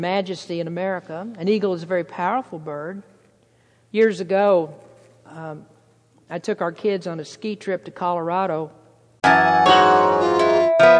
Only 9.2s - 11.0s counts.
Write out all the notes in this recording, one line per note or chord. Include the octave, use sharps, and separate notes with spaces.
F#2 E3 F#5 G#5 A5
G#2 F#4 C#5
F4
E4
F3 B3 E5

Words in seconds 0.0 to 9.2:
majesty in America. An eagle is a very powerful bird. Years ago, um, I took our kids on a ski trip to Colorado.